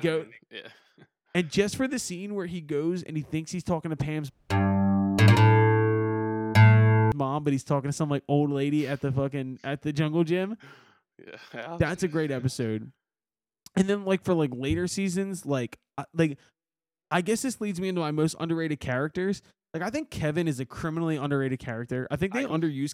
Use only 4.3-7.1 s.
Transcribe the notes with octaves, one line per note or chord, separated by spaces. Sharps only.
G2
A2
A#2
A2
A2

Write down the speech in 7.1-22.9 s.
mom, but he's talking to some like old lady at the fucking at the jungle gym. Yeah. That's a great episode. And then like for like later seasons, like I- like I guess this leads me into my most underrated characters. Like I think Kevin is a criminally underrated character. I think they I- underuse